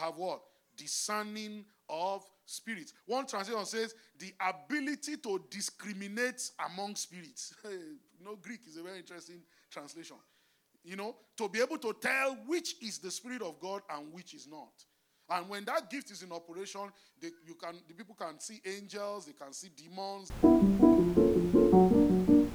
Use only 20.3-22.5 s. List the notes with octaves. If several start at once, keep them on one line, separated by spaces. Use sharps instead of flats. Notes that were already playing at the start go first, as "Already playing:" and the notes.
B3 E4
G3
B3 E4
F3
A#3 C#4 F4 A4
F3
A#3 C#4 F4 A4
F#3
A#3 D4
F#3
A#3 D4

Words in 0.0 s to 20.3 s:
have what? Discerning of spirits. One translation says the ability to discriminate among spirits. know, Greek is a very interesting translation. You know, to be able to tell which is the spirit of God and which is not. And when that gift is in operation, they, you can the people can see angels, they can see demons,